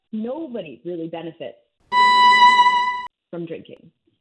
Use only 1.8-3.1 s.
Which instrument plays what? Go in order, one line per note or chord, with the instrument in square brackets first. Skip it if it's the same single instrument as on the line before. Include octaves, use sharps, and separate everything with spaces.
[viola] B5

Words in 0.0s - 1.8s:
Nobody really benefits